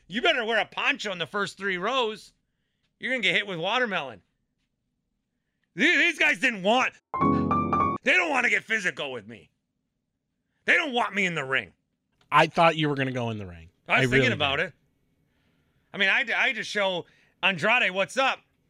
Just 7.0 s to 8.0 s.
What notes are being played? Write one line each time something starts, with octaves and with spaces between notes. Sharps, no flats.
C6
F#2 C#3 E3 G#3 B3 C#6
D6
D6
C#6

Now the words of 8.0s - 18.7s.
They don't want to get physical with me. They don't want me in the ring. I thought you were going to go in the ring. I was thinking really about did. it. I mean, I, I just show Andrade what's up.